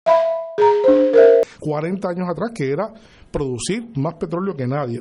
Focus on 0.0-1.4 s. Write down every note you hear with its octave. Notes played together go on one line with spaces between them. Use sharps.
E5 F5 B5
G#4 A#5
D4 C5
A#4 C5 E5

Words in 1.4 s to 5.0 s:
40 años atrás que era producir más petróleo que nadie.